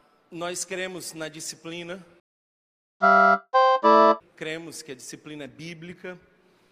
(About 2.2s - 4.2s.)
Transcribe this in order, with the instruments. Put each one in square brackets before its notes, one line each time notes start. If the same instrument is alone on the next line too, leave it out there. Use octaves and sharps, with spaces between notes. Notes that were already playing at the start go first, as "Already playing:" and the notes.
[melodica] G3 E5 F5
C5 G5
A3 E4 D5